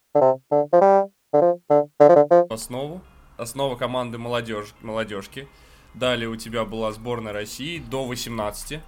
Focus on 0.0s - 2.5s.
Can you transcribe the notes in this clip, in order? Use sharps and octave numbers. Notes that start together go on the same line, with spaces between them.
D3
C3
D3
F3
G3
D3
F3
D3
D3
F3
D3
F3